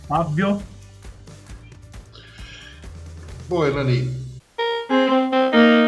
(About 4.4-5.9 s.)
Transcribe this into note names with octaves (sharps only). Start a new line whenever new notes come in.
A#4
C4 G#4
C4
C4
A#3 D#4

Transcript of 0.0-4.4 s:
Fábio? Bom, Elani,